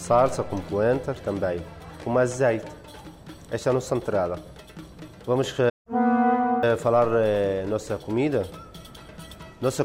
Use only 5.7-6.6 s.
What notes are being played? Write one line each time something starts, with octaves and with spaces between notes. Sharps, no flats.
A#3 B3